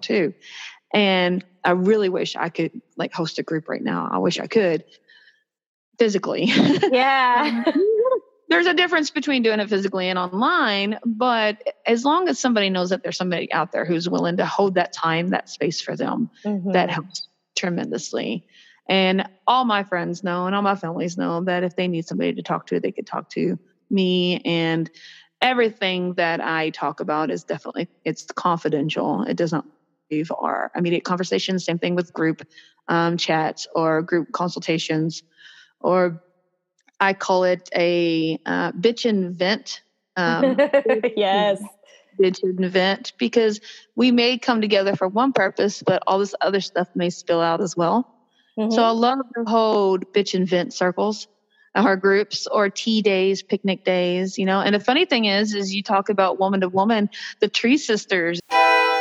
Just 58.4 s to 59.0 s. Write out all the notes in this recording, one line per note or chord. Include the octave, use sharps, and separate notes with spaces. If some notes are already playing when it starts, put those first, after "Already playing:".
E4 A4 B4 E5 G5